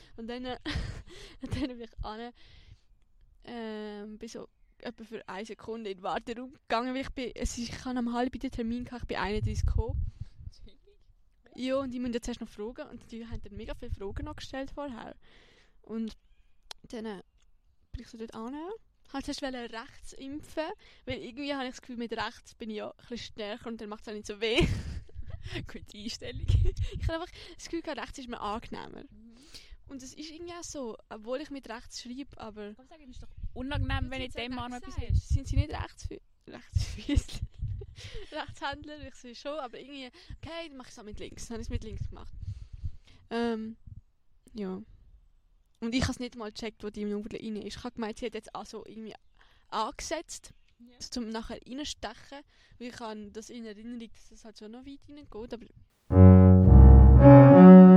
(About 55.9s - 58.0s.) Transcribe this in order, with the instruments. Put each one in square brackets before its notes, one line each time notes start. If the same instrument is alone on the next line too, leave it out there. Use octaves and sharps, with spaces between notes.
[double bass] F#2
C2 G#2
C3 C#4
F#3